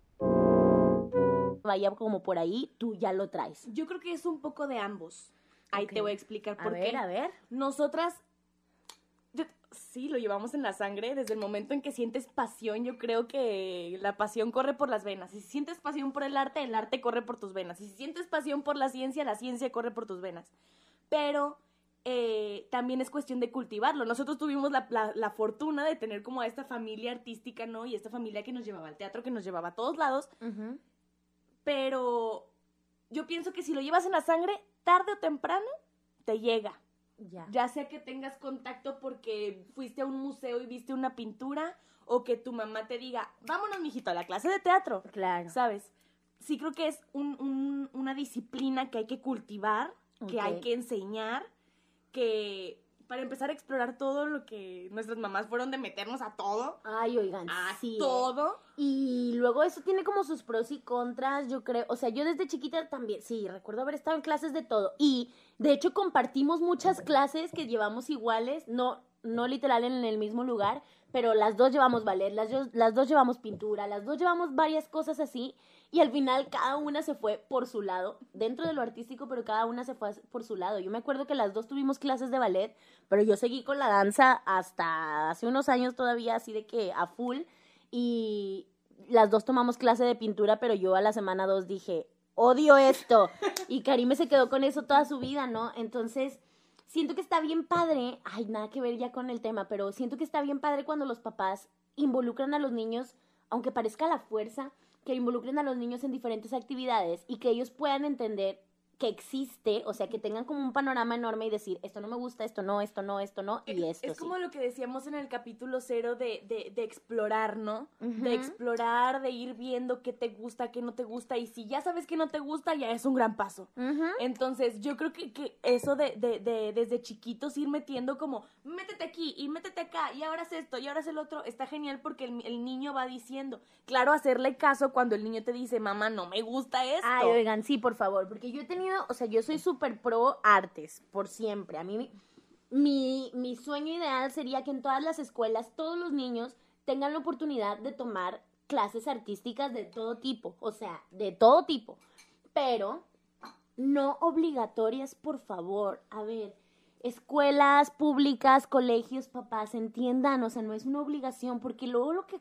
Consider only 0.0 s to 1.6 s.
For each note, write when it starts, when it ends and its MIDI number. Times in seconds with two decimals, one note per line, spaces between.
0.22 1.06 35
0.22 1.06 42
0.22 1.06 58
0.22 1.06 64
0.22 1.06 68
0.22 1.06 72
1.14 1.50 42
1.14 1.50 48
1.14 1.50 61
1.14 1.50 71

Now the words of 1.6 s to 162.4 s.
vaya como por ahí, tú ya lo traes? Yo creo que es un poco de ambos. Ahí te voy a explicar A por ver, qué. a ver. Nosotras, sí, lo llevamos en la sangre. Desde el momento en que sientes pasión, yo creo que la pasión corre por las venas. Y si sientes pasión por el arte, el arte corre por tus venas. Y si sientes pasión por la ciencia, la ciencia corre por tus venas. Pero eh, también es cuestión de cultivarlo. Nosotros tuvimos la, la- la fortuna de tener como a esta familia artística, ¿no? Y esta familia que nos llevaba al teatro, que nos llevaba a todos lados. Pero yo pienso que si lo llevas en la sangre, tarde o temprano, te llega. Ya. Ya sea que tengas contacto porque fuiste a un museo y viste una pintura o que tu mamá te diga, vámonos, mijito, a la clase de teatro. Claro. ¿Sabes? Sí creo que es un- un- una disciplina que hay que cultivar, que hay que enseñar, que para empezar a explorar todo lo que nuestras mamás fueron de meternos a todo, Ay, oigan, a sí. ¿eh? todo. Y luego eso tiene como sus pros y contras, yo creo. O sea, yo desde chiquita también, sí, recuerdo haber estado en clases de todo. Y de hecho compartimos muchas clases que llevamos iguales, no, no literal en el mismo lugar, pero las dos llevamos ballet, las, las dos llevamos pintura, las dos llevamos varias cosas así. Y al final cada una se fue por su lado, dentro de lo artístico, pero cada una se fue por su lado. Yo me acuerdo que las dos tuvimos clases de ballet, pero yo seguí con la danza hasta hace unos años todavía, así de que a full. Y las dos tomamos clase de pintura, pero yo a la semana dos dije, odio esto. Y Karime se quedó con eso toda su vida, ¿no? Entonces, siento que está bien padre, ay, nada que ver ya con el tema, pero siento que está bien padre cuando los papás involucran a los niños, aunque parezca la fuerza, que involucren a los niños en diferentes actividades y que ellos puedan entender que existe, o sea, que tengan como un panorama enorme y decir, esto no me gusta, esto no, esto no, esto no, y es, esto es sí. como lo que decíamos en el capítulo cero de, de, de explorar, ¿no? De explorar, de ir viendo qué te gusta, qué no te gusta. Y si ya sabes que no te gusta, ya es un gran paso. Entonces, yo creo que, que eso de, de, de desde chiquitos ir metiendo como, métete aquí y métete acá y ahora es esto y ahora es el otro, está genial porque el, el niño va diciendo. Claro, hacerle caso cuando el niño te dice, mamá, no me gusta esto. Ay, oigan, sí, por favor, porque yo he tenido, o sea, yo soy súper pro artes, por siempre. A mí, mi- mi, mi sueño ideal sería que en todas las escuelas todos los niños tengan la oportunidad de tomar clases artísticas de todo tipo, o sea, de todo tipo, pero no obligatorias, por favor. A ver, escuelas públicas, colegios, papás, entiendan, o sea, no es una obligación, porque luego lo que